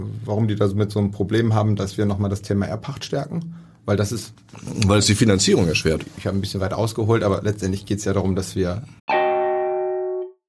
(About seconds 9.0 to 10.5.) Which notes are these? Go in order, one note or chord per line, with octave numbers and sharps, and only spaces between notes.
F#4 D#5 G5 A5